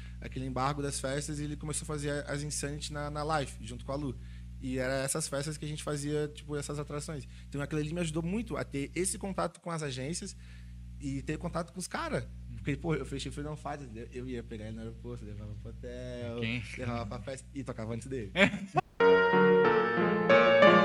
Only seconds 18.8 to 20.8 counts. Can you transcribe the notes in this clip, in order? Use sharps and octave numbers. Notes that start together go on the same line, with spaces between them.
F#2 A#4
D3 F#3
A#2 A4
F3 G#3
A#2 C#5
F3 G#3 D5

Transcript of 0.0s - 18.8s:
aquele embargo das festas, ele começou a fazer as Insanity na, na Life, junto com a Lu. E era essas festas que a gente fazia, tipo, essas atrações. Então aquilo ali me ajudou muito a ter esse contato com as agências e ter contato com os caras. Porque, pô, eu fechei Freedom Fighters, eu- eu ia pegar ele no aeroporto, levava pro hotel, Quem? levava pra festa e tocava antes dele.